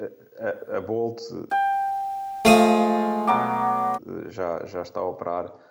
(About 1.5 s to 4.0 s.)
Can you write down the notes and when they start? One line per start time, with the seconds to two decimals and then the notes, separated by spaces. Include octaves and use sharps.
1.51 G5
2.45 F3 G#3 A3 F5 D#6
3.27 B2 F#3 D6